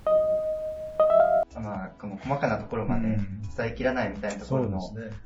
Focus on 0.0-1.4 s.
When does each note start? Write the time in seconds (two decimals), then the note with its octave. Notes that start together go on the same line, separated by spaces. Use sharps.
0.07 D#5
1.00 D#5
1.10 E5
1.20 F5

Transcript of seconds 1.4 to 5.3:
まあ、この細かなところまで伝えきらないみたいなところの、うんね、